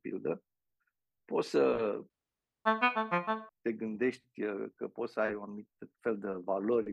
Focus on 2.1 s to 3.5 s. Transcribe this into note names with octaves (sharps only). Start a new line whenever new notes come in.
A3
B3
A3
F3
A3